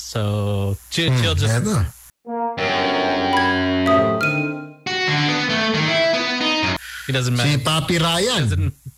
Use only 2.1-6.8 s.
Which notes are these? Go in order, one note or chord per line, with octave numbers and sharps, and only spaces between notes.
A#3
G1 F#2 A#4 G5
B5 G#6
A2 C3 A3 E5 D#6
D3 D#3 C4 F6 D#7
F#4
D3
B3
A3
D#3
E4
B3
D#4
F#2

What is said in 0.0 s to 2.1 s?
So chill, Hmm, chill just eto.